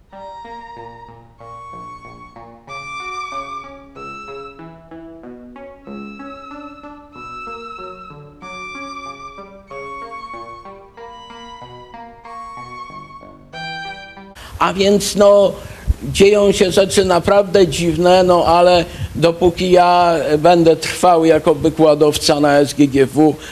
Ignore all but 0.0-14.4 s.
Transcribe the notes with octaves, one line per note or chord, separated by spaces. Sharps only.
G3 A#5
A#3
A#2
A#2
A#2 C#6
A#1
A#1
A#2
C#3 D6
F#4
C#3
C#4
C#2 E6
C#3
E3
E3
B2
C#4
C#2 E6
C#4
D4
D4
B2 E6
A#3
F#3
D3
F#3 D6
C#4
C#3
G3
C#3 C#6
A#3
A#2
G3
A#3 B5
A#3
B2
A#3
A#3 C#6
B2
G1
G1
E3 G5
G3
G3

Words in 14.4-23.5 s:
A więc no, dzieją się rzeczy naprawdę dziwne, no ale dopóki ja będę trwał jako wykładowca na SGGW,